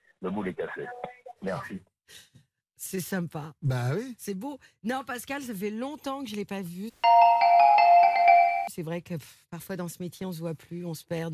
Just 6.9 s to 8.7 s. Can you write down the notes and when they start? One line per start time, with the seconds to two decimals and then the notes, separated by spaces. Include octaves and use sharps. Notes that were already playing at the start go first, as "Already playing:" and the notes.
7.04 F5 A#5
7.22 A5
7.41 F5 G5
7.60 G#5
7.78 F5 A5
8.03 G5
8.16 F5
8.28 G5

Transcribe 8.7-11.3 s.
C'est vrai que pff, parfois dans ce métier, on se voit plus, on se perd